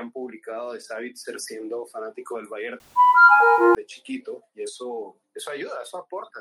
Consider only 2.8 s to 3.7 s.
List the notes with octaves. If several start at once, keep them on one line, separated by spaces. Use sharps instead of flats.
B5
F6
G#5
A#4
F4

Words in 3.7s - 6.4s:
de chiquito y eso, eso ayuda, eso aporta,